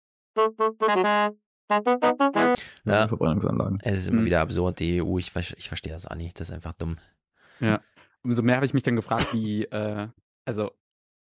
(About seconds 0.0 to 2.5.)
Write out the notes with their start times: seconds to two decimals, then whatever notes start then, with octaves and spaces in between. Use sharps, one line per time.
0.37 A3
0.60 A3
0.81 A3
0.88 G#3
0.95 F#3
1.04 G#3
1.70 G#3
1.86 B3
2.03 B3 D#4
2.20 C#4
2.36 E3 G#3 B3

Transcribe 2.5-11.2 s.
ja. Verbrennungsanlagen. Es ist immer mhm. wieder absurd, die EU, ich, ich verstehe das auch nicht, das ist einfach dumm. Ja, umso mehr habe ich mich dann gefragt, wie, äh, also,